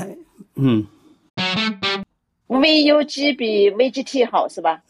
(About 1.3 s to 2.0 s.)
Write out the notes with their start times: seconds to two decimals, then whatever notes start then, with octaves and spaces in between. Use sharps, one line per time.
1.39 F#3
1.57 A3
1.83 G3